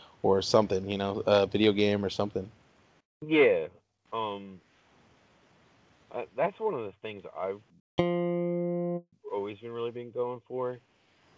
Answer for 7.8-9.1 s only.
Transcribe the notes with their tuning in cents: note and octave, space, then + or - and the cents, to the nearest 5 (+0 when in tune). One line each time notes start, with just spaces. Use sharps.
F3 -5